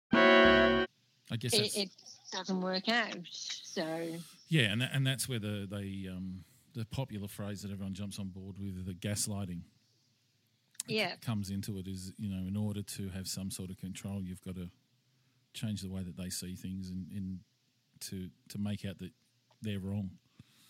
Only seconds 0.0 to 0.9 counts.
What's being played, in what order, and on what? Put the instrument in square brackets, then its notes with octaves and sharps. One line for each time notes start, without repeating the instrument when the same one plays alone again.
[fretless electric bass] A#3 [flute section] D#4 C5 E5 [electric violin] E4 C#5 [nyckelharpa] F#4 G5
[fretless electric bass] C2 A#3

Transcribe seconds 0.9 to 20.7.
I guess it, it doesn't work out. So, Yeah, and that, and that's where the they um, the popular phrase that everyone jumps on board with, the gaslighting Yeah. comes into it is, you know, in order to have some sort of control, you've got to change the way that they see things and, and to to make out that they're wrong.